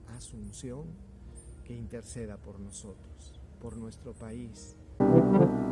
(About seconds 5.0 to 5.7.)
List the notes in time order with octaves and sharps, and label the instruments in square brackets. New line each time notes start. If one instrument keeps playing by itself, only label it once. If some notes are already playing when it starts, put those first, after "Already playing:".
Already playing: [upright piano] C2 B2 B3 D4 G4
[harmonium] C3 E3
G3
D3 F3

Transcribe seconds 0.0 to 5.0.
Asunción, que interceda por nosotros, por nuestro país,